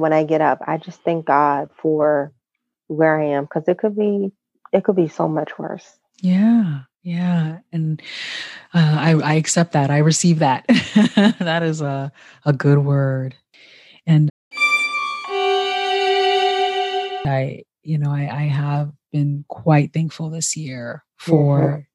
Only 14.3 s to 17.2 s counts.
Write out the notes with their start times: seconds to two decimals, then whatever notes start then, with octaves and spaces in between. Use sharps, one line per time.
14.53 D6 D7
14.96 C#6
15.29 G4 F#5